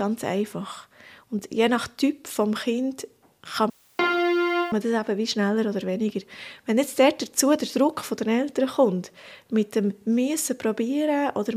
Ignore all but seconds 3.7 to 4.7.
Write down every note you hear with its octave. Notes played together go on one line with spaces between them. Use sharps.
F4